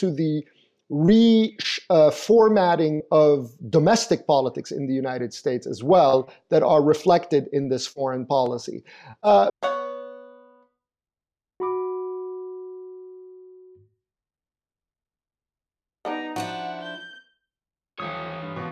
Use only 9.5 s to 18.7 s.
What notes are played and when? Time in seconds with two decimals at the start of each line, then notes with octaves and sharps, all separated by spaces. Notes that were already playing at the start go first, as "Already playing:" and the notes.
9.63 B3 C#5 F#5
11.60 F#4 B5 D6
16.05 G3 B3 D4 D#4 A#5
16.36 F3 D4 E4 F#4 F#5
16.80 G6
18.00 D#1 E3 F3 C#5 D#6
18.42 G2
18.56 B2 F3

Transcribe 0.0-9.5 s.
to the reformatting uh, of domestic politics in the United States as well that are reflected in this foreign policy. Uh,